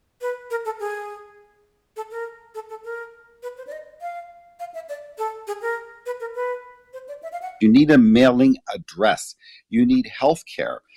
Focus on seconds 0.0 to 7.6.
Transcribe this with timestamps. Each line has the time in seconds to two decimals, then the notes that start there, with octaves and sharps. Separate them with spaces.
0.21 B4
0.50 A#4
0.65 A4
0.80 G#4
1.96 A4
2.11 A#4
2.55 A4
2.69 A4
2.84 A#4
3.43 B4
3.57 C5
3.67 D5
3.72 D#5
4.01 F5
4.59 F5
4.74 E5
4.89 D5
5.18 A4
5.47 G#4
5.61 A#4
6.06 B4
6.20 A#4
6.35 B4
6.93 C5
7.08 D5
7.23 E5
7.32 F5
7.42 F#5